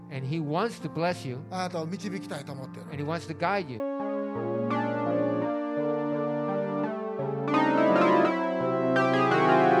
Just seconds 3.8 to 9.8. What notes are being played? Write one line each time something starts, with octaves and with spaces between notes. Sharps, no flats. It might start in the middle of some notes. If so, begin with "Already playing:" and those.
Already playing: C#4
G#3
A#2
C#4 D4
F3
A#3
D3
D3
G3
A3
C#3
D4
C4 D#4
E4
F#3
F4
E4
F#3 E4
C3
C3 G4
G#4
D#3 F#4
F4